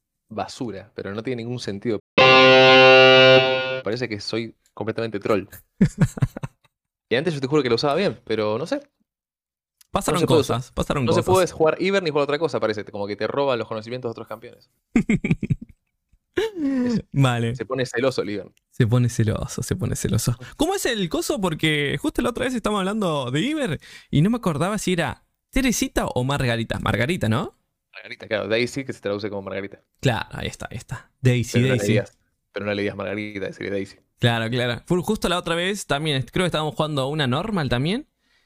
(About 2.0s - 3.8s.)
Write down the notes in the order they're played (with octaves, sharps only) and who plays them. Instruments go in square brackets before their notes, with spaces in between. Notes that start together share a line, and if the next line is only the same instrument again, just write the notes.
[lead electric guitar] G4 C5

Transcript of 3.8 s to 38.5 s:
Parece que soy completamente troll. y antes yo te juro que lo usaba bien, pero no sé. Pasaron cosas, pasaron no cosas. No se puede jugar Iber ni jugar otra cosa, parece. Como que te roban los conocimientos de otros campeones. vale. Se pone celoso el Se pone celoso, se pone celoso. ¿Cómo es el coso? Porque justo la otra vez estábamos hablando de Iber y no me acordaba si era Teresita o Margarita. Margarita, ¿no? Margarita, claro. Daisy, que se traduce como Margarita. Claro, ahí está, ahí está. Daisy, Daisy. pero no le digas Margarita, sería Daisy. Claro, claro. Justo la otra vez también, creo que estábamos jugando una normal también.